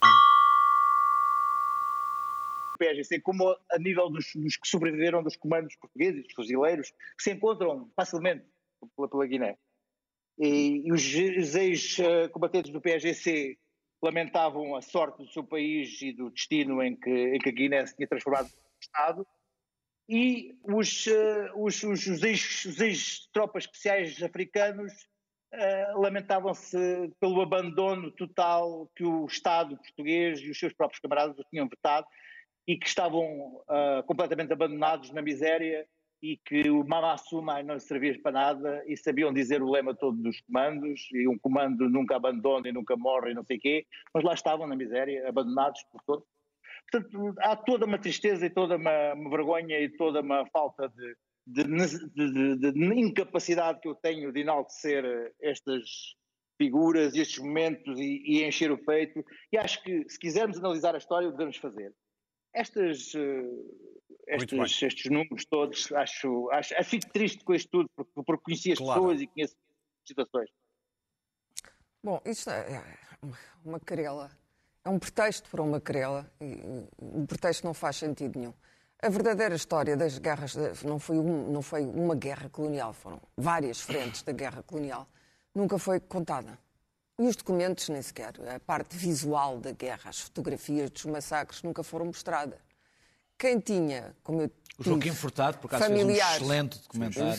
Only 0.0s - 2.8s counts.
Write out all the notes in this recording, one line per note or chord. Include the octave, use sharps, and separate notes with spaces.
C#6 D6 F6 B6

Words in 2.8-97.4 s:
PSGC, como a nível dos, dos, que sobreviveram dos comandos portugueses, dos fuzileiros, que se encontram facilmente pela, pela Guiné. E, e os, os ex-combatentes do PSGC lamentavam a sorte do seu país e do destino em que, em que a Guiné se tinha transformado em Estado, e os, os, os, os ex-tropas ex especiais africanos uh, lamentavam-se pelo abandono total que o Estado português e os seus próprios camaradas tinham vetado e que estavam uh, completamente abandonados na miséria e que o Mamassuma não servia para nada e sabiam dizer o lema todo dos comandos e um comando nunca abandona e nunca morre e não sei o quê, mas lá estavam na miséria, abandonados por todos. Portanto, há toda uma tristeza e toda uma, uma vergonha e toda uma falta de, de, de, de, de, incapacidade que eu tenho de enaltecer estas figuras e estes momentos e, e, encher o peito. E acho que, se quisermos analisar a história, o devemos fazer. Estas, uh, estes, estes números todos, acho, acho, acho fico triste com isto tudo, porque, porque conheci as claro. pessoas e conheço as situações. Bom, isto é, é uma querela. É um pretexto para uma querela. E um pretexto não faz sentido nenhum. A verdadeira história das guerras não foi, um, não foi uma guerra colonial, foram várias frentes da guerra colonial nunca foi contada. E os documentos, nem sequer. A parte visual da guerra, as fotografias dos massacres nunca foram mostradas. Quem tinha, como eu o Joaquim Furtado, por acaso, fez um excelente documentário.